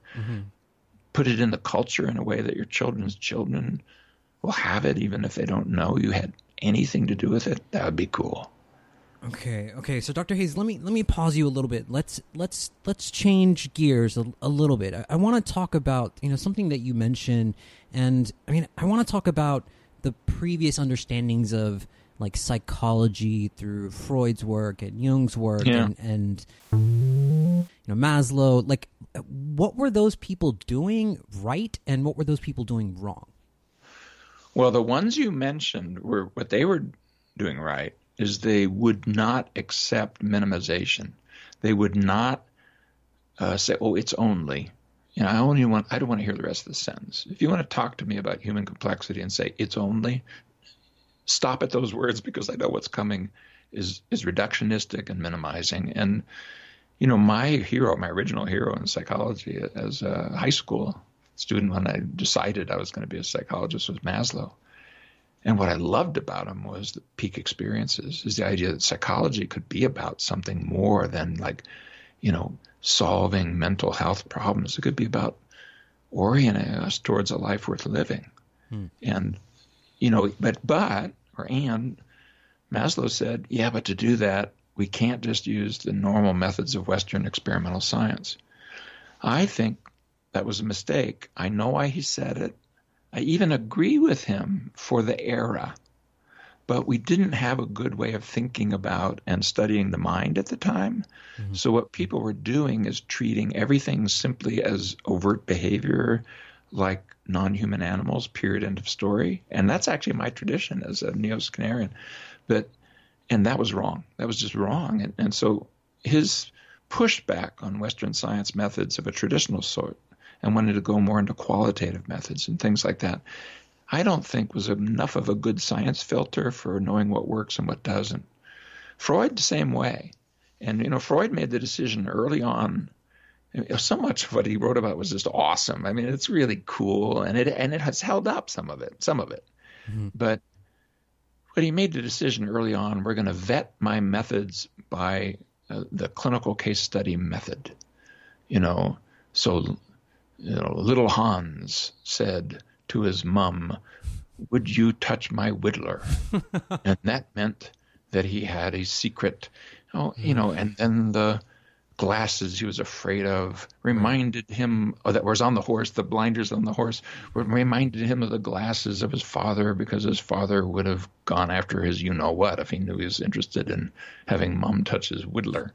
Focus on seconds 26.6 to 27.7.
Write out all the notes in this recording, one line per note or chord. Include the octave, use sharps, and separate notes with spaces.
A2
A#2
C3
C#3
D#3
F3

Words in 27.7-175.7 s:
you know Maslow. Like, what were those people doing right, and what were those people doing wrong? Well, the ones you mentioned were what they were doing right is they would not accept minimization. They would not uh, say, "Oh, it's only." You know, I only want. I don't want to hear the rest of the sentence. If you want to talk to me about human complexity and say it's only, stop at those words because I know what's coming is is reductionistic and minimizing. And you know, my hero, my original hero in psychology as a high school student when I decided I was going to be a psychologist was Maslow. And what I loved about him was the peak experiences, is the idea that psychology could be about something more than like, you know, solving mental health problems. It could be about orienting us towards a life worth living. Hmm. And you know, but but or and Maslow said, yeah, but to do that, we can't just use the normal methods of Western experimental science. I think that was a mistake. I know why he said it. I even agree with him for the era. But we didn't have a good way of thinking about and studying the mind at the time. Mm-hmm. So, what people were doing is treating everything simply as overt behavior, like non-human animals. Period. End of story. And that's actually my tradition as a neo-Skinnerian. But and that was wrong. That was just wrong. And, and so his pushback on Western science methods of a traditional sort and wanted to go more into qualitative methods and things like that. I don't think was enough of a good science filter for knowing what works and what doesn't. Freud the same way. And you know, Freud made the decision early on so much of what he wrote about was just awesome. I mean, it's really cool, and it and it has held up some of it, some of it. Mm-hmm. But but he made the decision early on: we're going to vet my methods by uh, the clinical case study method. You know, so you know, little Hans said to his mum, "Would you touch my whittler?" and that meant that he had a secret. Oh, you know, and then the glasses he was afraid of reminded him that was on the horse the blinders on the horse reminded him of the glasses of his father because his father would have gone after his you know what if he knew he was interested in having mom touch his whittler.